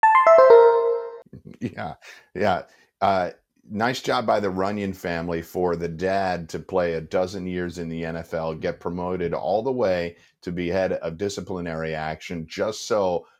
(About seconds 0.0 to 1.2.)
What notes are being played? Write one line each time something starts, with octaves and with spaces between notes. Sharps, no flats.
A5
C6
E5
C5
A#4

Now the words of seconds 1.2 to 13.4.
Yeah, yeah. Uh, nice job by the Runyan family for the dad to play a dozen years in the NFL, get promoted all the way to be head of disciplinary action, just so